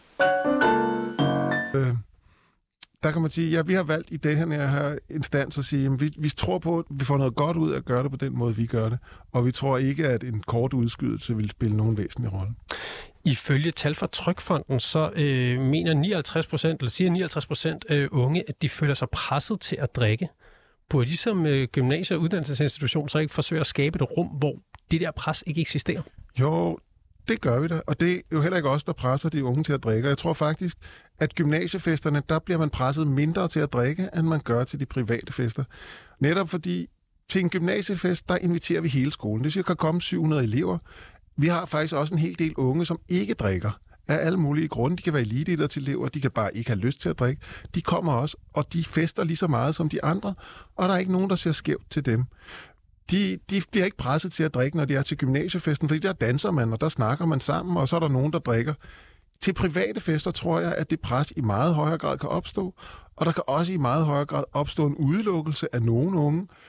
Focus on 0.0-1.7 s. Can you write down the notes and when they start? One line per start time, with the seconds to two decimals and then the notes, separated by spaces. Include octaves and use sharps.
0.20 C#5 F#5 F#6
0.45 C4 D4
0.61 C#2 A#3 A4 A5 F#6
1.19 F#1 C#3 G7
1.51 A6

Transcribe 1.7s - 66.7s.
Øh, der kan man sige, ja, vi har valgt i den her instans at sige, at vi, vi tror på, at vi får noget godt ud af at gøre det på den måde, vi gør det. Og vi tror ikke, at en kort udskydelse vil spille nogen væsentlig rolle. Ifølge tal fra Trykfonden, så øh, mener 59 procent, eller siger 59 procent øh, unge, at de føler sig presset til at drikke. Burde de som øh, gymnasie- og uddannelsesinstitution så ikke forsøge at skabe et rum, hvor det der pres ikke eksisterer? Jo, det gør vi da, og det er jo heller ikke os, der presser de unge til at drikke. Jeg tror faktisk, at gymnasiefesterne, der bliver man presset mindre til at drikke, end man gør til de private fester. Netop fordi til en gymnasiefest, der inviterer vi hele skolen. Det vil sige, der kan komme 700 elever. Vi har faktisk også en hel del unge, som ikke drikker af alle mulige grunde. De kan være elite til elever, de kan bare ikke have lyst til at drikke. De kommer også, og de fester lige så meget som de andre, og der er ikke nogen, der ser skævt til dem de, de bliver ikke presset til at drikke, når de er til gymnasiefesten, fordi der danser man, og der snakker man sammen, og så er der nogen, der drikker. Til private fester tror jeg, at det pres i meget højere grad kan opstå, og der kan også i meget højere grad opstå en udelukkelse af nogen unge,